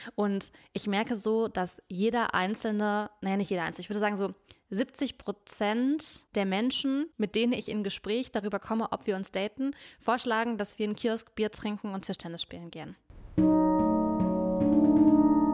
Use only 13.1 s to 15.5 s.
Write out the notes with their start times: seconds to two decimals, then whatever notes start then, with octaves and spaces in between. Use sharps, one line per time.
13.38 F#3 D#4
13.79 A3
14.20 F#3
14.60 A3 D4
14.72 D#4
14.84 D4
14.96 A3 D#4
15.07 D4